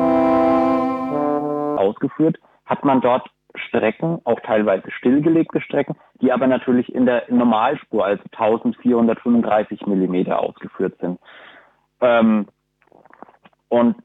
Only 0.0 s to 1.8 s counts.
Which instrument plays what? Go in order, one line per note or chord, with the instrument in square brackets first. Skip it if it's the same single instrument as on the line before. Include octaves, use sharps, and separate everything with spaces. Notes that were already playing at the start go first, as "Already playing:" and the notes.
Already playing: [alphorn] E3 [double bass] C4
[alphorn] D3
D3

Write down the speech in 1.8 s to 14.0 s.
ausgeführt, hat man dort Strecken, auch teilweise stillgelegte Strecken, die aber natürlich in der Normalspur, also 1435 Millimeter ausgeführt sind. Ähm, und